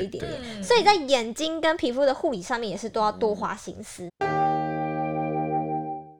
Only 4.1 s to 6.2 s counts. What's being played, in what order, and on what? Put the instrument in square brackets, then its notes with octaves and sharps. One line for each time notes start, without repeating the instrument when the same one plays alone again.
[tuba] D#2 [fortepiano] G4 [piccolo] G5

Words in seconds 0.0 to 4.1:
一点点，所以在眼睛跟皮肤的护理上面也是都要多花心思。